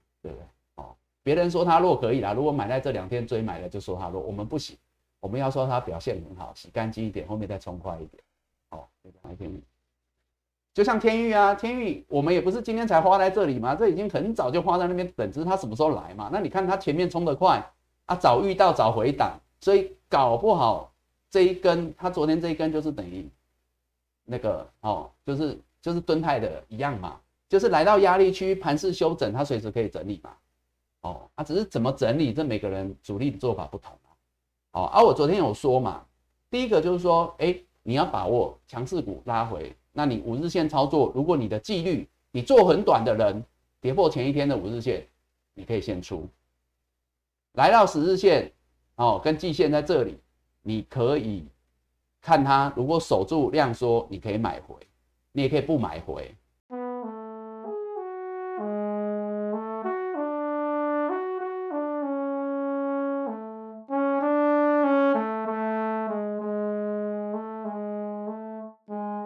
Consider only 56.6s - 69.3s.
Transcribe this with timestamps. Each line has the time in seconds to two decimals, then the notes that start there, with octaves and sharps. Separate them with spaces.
56.72 B3
57.03 A3
57.65 G#4
57.97 F#4
58.59 G#3
59.53 A3
59.84 F#4
60.15 D4
61.09 F#4
61.40 F#4
61.71 D4
62.03 C#4
63.27 A3
63.90 C#4
64.21 D4
64.84 C#4
65.14 A3
65.47 A3
66.09 G#3
66.40 G#3
67.33 A3
67.65 G#3
68.27 A3
68.89 G#3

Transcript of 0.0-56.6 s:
对不对？别人说它弱可以啦，如果买在这两天追买的就说它弱，我们不行，我们要说它表现很好，洗干净一点，后面再冲快一点。哦，来天域，就像天域啊，天域我们也不是今天才花在这里嘛，这已经很早就花在那边等，只是它什么时候来嘛？那你看它前面冲得快。啊，早遇到早回档，所以搞不好这一根，他昨天这一根就是等于那个哦，就是就是敦泰的一样嘛，就是来到压力区，盘势修整，它随时可以整理嘛。哦，啊，只是怎么整理，这每个人主力的做法不同啊。哦，而我昨天有说嘛，第一个就是说，哎，你要把握强势股拉回，那你五日线操作，如果你的纪律，你做很短的人，跌破前一天的五日线，你可以先出。来到十日线，哦，跟季线在这里，你可以看它，如果守住量缩，你可以买回，你也可以不买回，